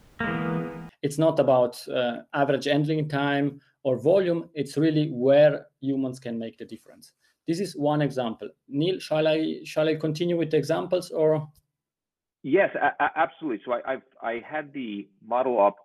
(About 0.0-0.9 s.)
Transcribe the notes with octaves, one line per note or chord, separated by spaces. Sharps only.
E3 G#3 A#3 B3